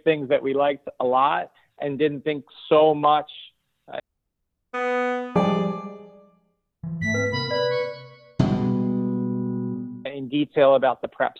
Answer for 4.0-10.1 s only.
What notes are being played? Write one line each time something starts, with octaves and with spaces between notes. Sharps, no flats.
B3
F3 G3 G#3 G#4 D5
E3 F3
G#2 A3 B6
C4 B4
C3 A#3 C4 A#4 B5
B4 D5 B5
C#6
B2 G3 G#3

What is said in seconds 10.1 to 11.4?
in detail about the prep